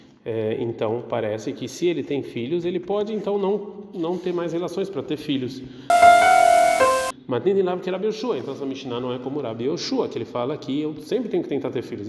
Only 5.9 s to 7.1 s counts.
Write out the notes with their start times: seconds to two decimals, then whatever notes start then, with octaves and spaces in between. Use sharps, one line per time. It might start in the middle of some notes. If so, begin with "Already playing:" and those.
Already playing: E5 F5
6.02 F5
6.21 F#5
6.80 C5